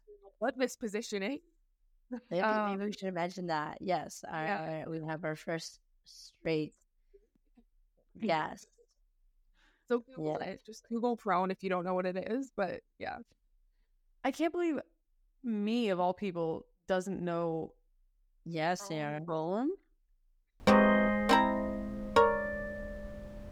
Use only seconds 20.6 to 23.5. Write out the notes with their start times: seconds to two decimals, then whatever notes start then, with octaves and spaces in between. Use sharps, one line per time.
20.67 C3 E3 F#3 G#3 C5 D#5
21.29 C4 E4 A#5
22.16 A#4 C#5 D5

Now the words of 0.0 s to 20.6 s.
What mispositioning? Maybe, Um, maybe we should have mentioned that. Yes, our, yeah. our- we have our first straight guest. So Google Yeah. it. Just Google prone if you don't know what it is. But yeah, I can't believe me, of all people, doesn't know. Yes, Sarah. Prone?